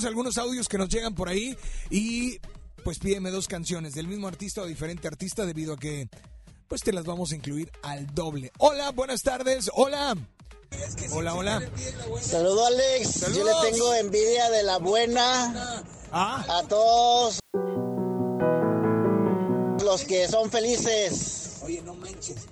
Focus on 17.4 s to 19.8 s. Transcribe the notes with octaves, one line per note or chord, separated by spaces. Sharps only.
F#3 G4 B4
B2
F#3
B2
E3 B4 D#5
A2
A2
G3
F#3
B2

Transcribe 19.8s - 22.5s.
los que son felices. Oye, no manches,